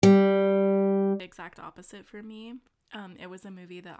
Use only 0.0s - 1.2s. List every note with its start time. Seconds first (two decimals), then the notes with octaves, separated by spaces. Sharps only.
0.03 G3